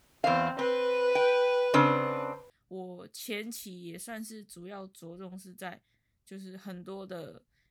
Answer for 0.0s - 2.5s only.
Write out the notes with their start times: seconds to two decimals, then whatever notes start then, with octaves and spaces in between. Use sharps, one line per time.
0.24 E2 C4 F5
0.59 C4 B4
1.15 G5
1.74 C#3 C4 D4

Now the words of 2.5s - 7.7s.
我前期也算是主要着重是在就是很多的，